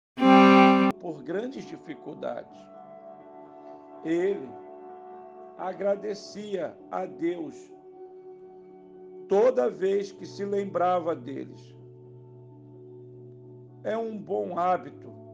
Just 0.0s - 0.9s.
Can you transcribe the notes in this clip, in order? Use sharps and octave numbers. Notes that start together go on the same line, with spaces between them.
G3 C4